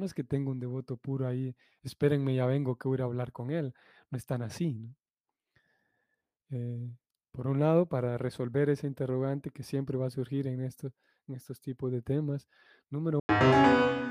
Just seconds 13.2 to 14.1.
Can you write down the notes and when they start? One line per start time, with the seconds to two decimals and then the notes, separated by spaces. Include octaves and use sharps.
13.29 G#2
13.41 C3
13.52 C#4
13.64 B3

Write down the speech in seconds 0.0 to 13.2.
no es que tenga un devoto puro ahí, espérenme, ya vengo que voy a hablar con él. No es tan así. Eh, por un lado, para resolver ese interrogante que siempre va a surgir en, esto, en estos tipos de temas, número